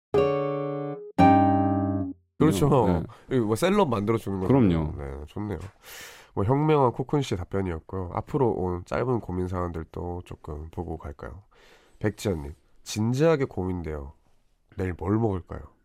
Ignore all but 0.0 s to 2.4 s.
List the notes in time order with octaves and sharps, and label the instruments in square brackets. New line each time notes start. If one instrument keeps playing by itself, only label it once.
[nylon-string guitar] D3 C#5 [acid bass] G#4
[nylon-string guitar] G2 D#4 G5 [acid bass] C#4